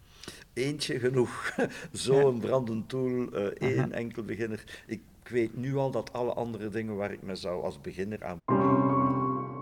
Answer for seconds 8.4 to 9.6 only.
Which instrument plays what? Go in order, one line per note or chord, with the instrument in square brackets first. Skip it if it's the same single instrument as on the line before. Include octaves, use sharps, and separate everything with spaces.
[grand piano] C3 G3 C#4 [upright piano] C6
[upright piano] C#6
C6
C#6
C#6